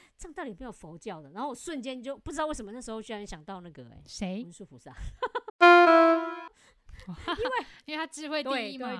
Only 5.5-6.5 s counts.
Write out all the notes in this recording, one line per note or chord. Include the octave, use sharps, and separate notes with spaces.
F4
E4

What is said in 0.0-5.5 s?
这样到底有没有佛教的？然后我瞬间就不知道为什么那时候居然想到那个，哎，谁？文殊菩萨。